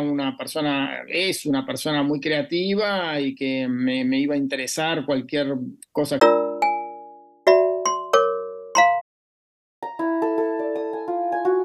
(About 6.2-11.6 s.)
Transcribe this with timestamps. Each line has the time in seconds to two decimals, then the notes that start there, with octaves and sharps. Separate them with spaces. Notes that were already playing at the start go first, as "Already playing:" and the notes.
6.21 D4 F4 A#4 D5 A#5 E6
6.62 G#5
7.47 F#4 D5 E5 B5
7.86 C6
8.13 A#4 C#5 D6
8.75 F5 A#5 C6
9.82 A#5
9.99 E4
10.22 A4
10.38 A4
10.59 D5
10.76 D#6
10.93 G#5
11.08 F4
11.32 G#5
11.45 F#4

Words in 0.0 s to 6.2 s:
una persona, es una persona muy creativa y que me, me iba a interesar cualquier cosa